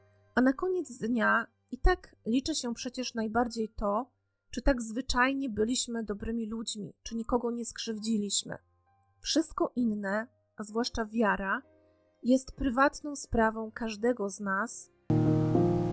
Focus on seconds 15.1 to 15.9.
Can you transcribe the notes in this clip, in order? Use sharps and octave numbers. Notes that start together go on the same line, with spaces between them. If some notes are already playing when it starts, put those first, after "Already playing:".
Already playing: A#2 D#3
D#3
F3